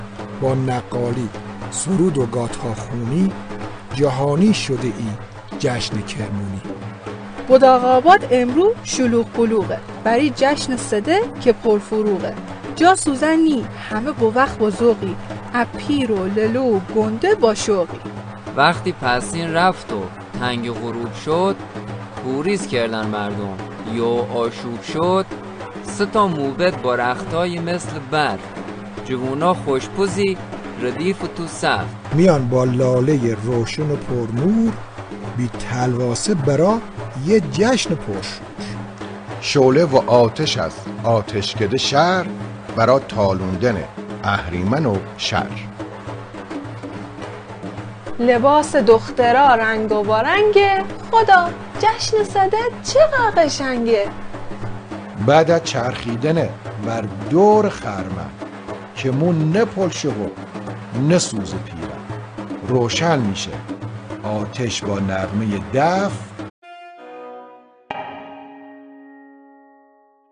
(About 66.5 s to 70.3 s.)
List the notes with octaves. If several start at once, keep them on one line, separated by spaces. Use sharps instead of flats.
F4
B2 F#3 B3 D#4
C#4 G#4 D#5 G5 G#5 A#5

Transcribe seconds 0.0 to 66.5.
با نقالی سرود و گاتها خونی جهانی شده ای جشن کرمونی. بداغ آباد امرو شلوغ بلوغه. برای جشن سده که پرفروغه. جا سوزن نی. همه با وقت با ذوقی. اپیر و للو و گنده با شوقی. وقتی پسین رفت و تنگ غروب شد پوریز کردن مردم. یو آشوب شد سه تا موبت با رختای مثل برف. جوونا خوشپوزی ردیف و تو صف. میان با لاله روشن و پرنور بی تلواسه برا یه جشن پرشور شعله و آتش از آتشکده شهر برا تالوندن اهریمن و شر. لباس دخترا رنگ و بارنگه خدا جشن صده چقدر قشنگه بعد از چرخیدن بر دور خرمن که مون نپلشه و نسوز پیرن روشن میشه آتش با نغمه دف